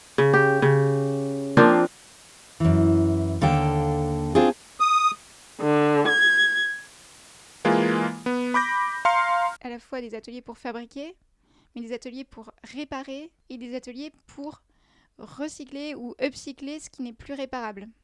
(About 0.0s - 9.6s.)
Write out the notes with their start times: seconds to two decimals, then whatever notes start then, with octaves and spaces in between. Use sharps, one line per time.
0.18 C#3
0.33 G4
0.62 C#3
1.57 F3 A#3 C4 D4
2.60 F#2 E3
3.41 D#2 D3 A#3 A4 G5
4.35 C4 D4 F4 G#4
4.80 D#6
5.61 D3
6.10 G#6
7.65 E3 G#3 A#3 F4
8.26 B3
8.54 B5 D6 G6 A#6
9.05 F5 A#5 C6 F6 C#7